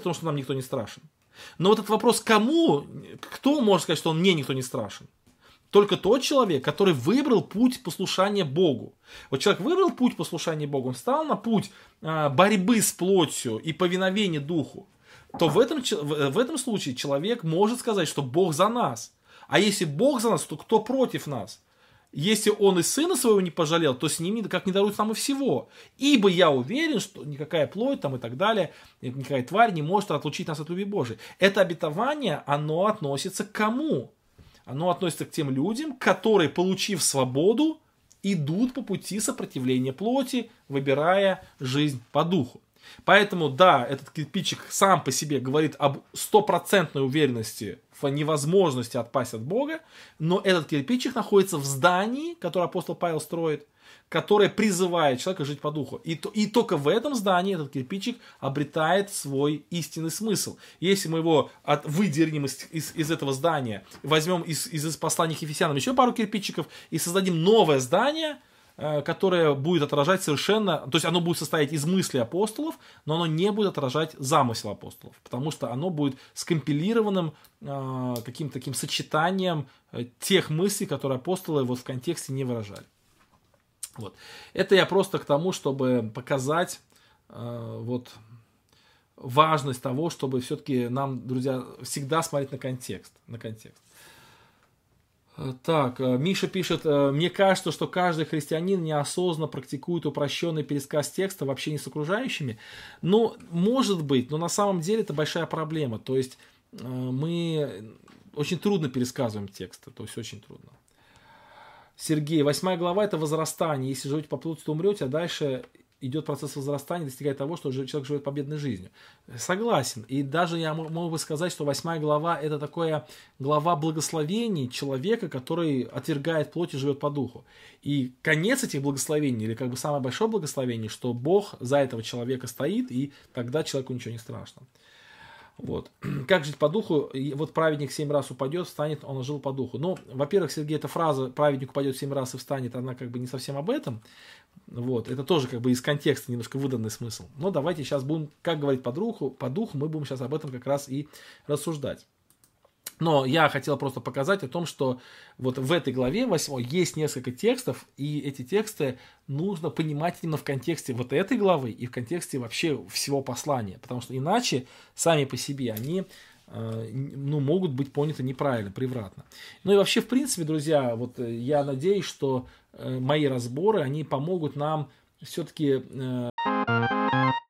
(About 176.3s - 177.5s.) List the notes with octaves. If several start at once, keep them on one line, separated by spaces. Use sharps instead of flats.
A#5
G#3 C4
A#2 F5
G5
G#3 C4
A#5
C3 G#5
C6
A#5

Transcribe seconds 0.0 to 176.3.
том, что нам никто не страшен. Но вот этот вопрос, кому, кто может сказать, что он мне никто не страшен? Только тот человек, который выбрал путь послушания Богу. Вот человек выбрал путь послушания Богу, он стал на путь а, борьбы с плотью и повиновения Духу то в этом, в этом случае человек может сказать, что Бог за нас. А если Бог за нас, то кто против нас? Если он и сына своего не пожалел, то с ним как не дарует нам и всего. Ибо я уверен, что никакая плоть там и так далее, никакая тварь не может отлучить нас от любви Божией. Это обетование, оно относится к кому? оно относится к тем людям, которые, получив свободу, идут по пути сопротивления плоти, выбирая жизнь по духу. Поэтому, да, этот кирпичик сам по себе говорит об стопроцентной уверенности в невозможности отпасть от Бога, но этот кирпичик находится в здании, которое апостол Павел строит, которое призывает человека жить по духу. И, то, и только в этом здании этот кирпичик обретает свой истинный смысл. Если мы его от, выдернем из, из, из этого здания, возьмем из, из посланий к Ефесянам еще пару кирпичиков и создадим новое здание– которое будет отражать совершенно, то есть оно будет состоять из мысли апостолов, но оно не будет отражать замысел апостолов, потому что оно будет скомпилированным э, каким-то таким сочетанием э, тех мыслей, которые апостолы вот в контексте не выражали. Вот. Это я просто к тому, чтобы показать э, вот важность того, чтобы все-таки нам, друзья, всегда смотреть на контекст. На контекст. Э, так, э, Миша пишет, э, мне кажется, что каждый христианин неосознанно практикует упрощенный пересказ текста в общении с окружающими. Ну, может быть, но на самом деле это большая проблема. То есть мы очень трудно пересказываем тексты, то есть очень трудно. Сергей, восьмая глава это возрастание. Если живете по плоти, то умрете, а дальше идет процесс возрастания, достигает того, что человек живет победной жизнью. Согласен. И даже я мог бы сказать, что восьмая глава это такая глава благословений человека, который отвергает плоть и живет по духу. И конец этих благословений, или как бы самое большое благословение, что Бог за этого человека стоит, и тогда человеку ничего не страшно. Вот. Как жить по духу? И вот праведник семь раз упадет, встанет, он жил по духу. Ну, во-первых, Сергей, эта фраза «праведник упадет семь раз и встанет», она как бы не совсем об этом. Вот. Это тоже как бы из контекста немножко выданный смысл. Но давайте сейчас будем, как говорить по духу, по духу мы будем сейчас об этом как раз и рассуждать. Но я хотел просто показать о том, что вот в этой главе 8 есть несколько текстов, и эти тексты нужно понимать именно в контексте вот этой главы и в контексте вообще всего послания. Потому что иначе сами по себе они э, ну, могут быть поняты неправильно, превратно. Ну и вообще, в принципе, друзья, вот э, я надеюсь, что э, мои разборы, они помогут нам все-таки